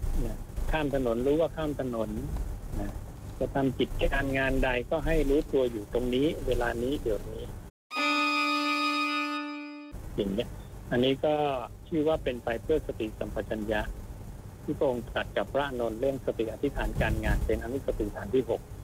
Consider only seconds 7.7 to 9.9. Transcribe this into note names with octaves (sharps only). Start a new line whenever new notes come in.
D4 D#6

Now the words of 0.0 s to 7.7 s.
นะข้ามถนนรู้ว่าข้ามถนนนะจะทำกิจการงานใดก็ให้รู้ตัวอยู่ตรงนี้ เวลานี้เดี๋ยวนี้